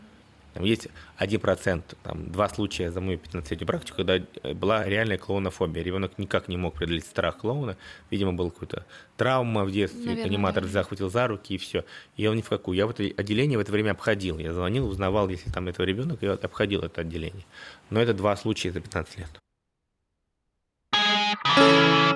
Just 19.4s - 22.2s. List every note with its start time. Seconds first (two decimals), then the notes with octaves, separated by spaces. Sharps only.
20.93 G#3 G#5
21.45 C#3 E3
21.57 C#4 A4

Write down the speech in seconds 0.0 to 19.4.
Там есть 1%, там, два случая за мою 15-летнюю практику, когда э, была реальная клоунофобия. Ребенок никак не мог преодолеть страх клоуна. Видимо, была какая-то травма в детстве, Наверное, аниматор да. захватил за руки и все. И он ни в какую. Я в это отделение в это время обходил. Я звонил, узнавал, если там этого ребенок, и обходил это отделение. Но это два случая за 15 лет.